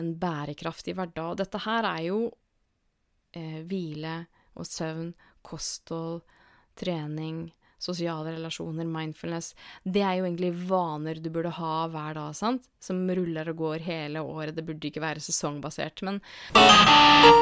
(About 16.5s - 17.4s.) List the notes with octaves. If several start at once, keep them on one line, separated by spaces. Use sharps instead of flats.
C#3 A3 G4 F#5
F3 G#3 G5
D#3 D4
A#4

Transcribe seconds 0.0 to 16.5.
en bærekraftig hverdag. Dette her er jo eh, hvile og søvn, kosthold, trening, sosiale relasjoner, mindfulness. Det er jo egentlig vaner du burde ha hver dag, sant, som ruller og går hele året. Det burde ikke være sesongbasert, men